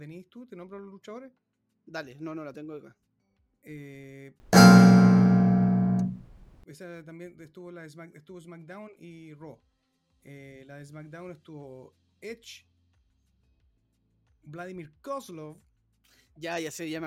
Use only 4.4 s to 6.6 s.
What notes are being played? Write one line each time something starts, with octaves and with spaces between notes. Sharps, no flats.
B1 A#2 F3 C4 F5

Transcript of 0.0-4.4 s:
tenéis tú? ¿Te nombro los luchadores? Dale, no, no, la tengo acá. Eh,